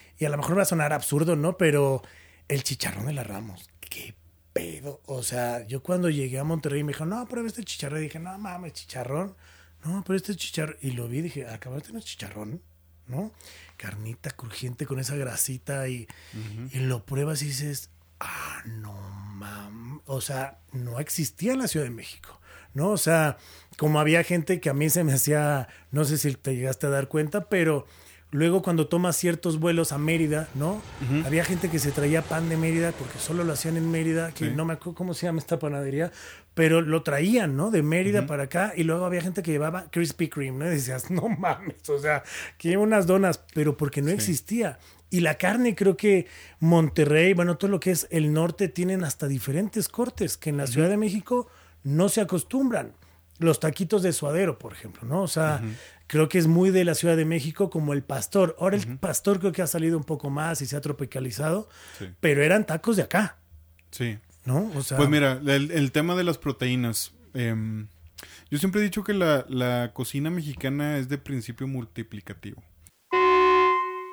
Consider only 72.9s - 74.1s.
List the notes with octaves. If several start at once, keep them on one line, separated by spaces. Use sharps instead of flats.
F#4 C6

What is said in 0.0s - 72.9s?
y a lo mejor va a sonar absurdo, ¿no? Pero el chicharrón de la Ramos, qué pedo. O sea, yo cuando llegué a Monterrey me dijo, no, prueba este chicharrón. Y dije, no mames, chicharrón. No, pero este chicharrón. Y lo vi, dije, acabas de tener chicharrón, ¿no? Carnita crujiente con esa grasita y, y lo pruebas y dices, ah, no mames. O sea, no existía en la Ciudad de México, ¿no? O sea, como había gente que a mí se me hacía, no sé si te llegaste a dar cuenta, pero luego cuando tomas ciertos vuelos a Mérida, ¿no? Había gente que se traía pan de Mérida porque solo lo hacían en Mérida, que Sí. no me acuerdo cómo se llama esta panadería, pero lo traían, ¿no? De Mérida para acá y luego había gente que llevaba Krispy Kreme, ¿no? Y decías, no mames, o sea, que lleva unas donas, pero porque no existía. Y la carne, creo que Monterrey, bueno, todo lo que es el norte, tienen hasta diferentes cortes que en la Ciudad de México no se acostumbran. Los taquitos de suadero, por ejemplo, ¿no? O sea, creo que es muy de la Ciudad de México como el pastor. Ahora el pastor creo que ha salido un poco más y se ha tropicalizado, Sí. pero eran tacos de acá, Sí. ¿no? O sea, Pues mira, el, el tema de las proteínas. em, yo siempre he dicho que la, la cocina mexicana es de principio multiplicativo.